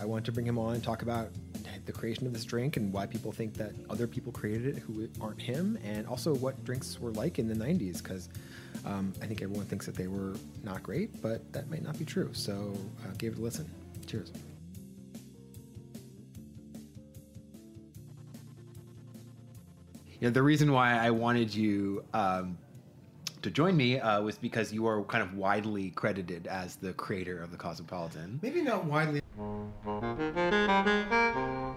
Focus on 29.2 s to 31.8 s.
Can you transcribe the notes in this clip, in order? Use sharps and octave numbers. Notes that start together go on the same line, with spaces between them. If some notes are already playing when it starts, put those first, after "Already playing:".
G#2
G#2
A#2
D#3
F3
G#3
G3
G#3
A#3
C3